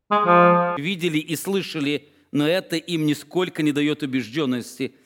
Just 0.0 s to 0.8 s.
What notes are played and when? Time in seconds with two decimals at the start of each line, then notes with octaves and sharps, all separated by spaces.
0.11 G#3
0.26 F3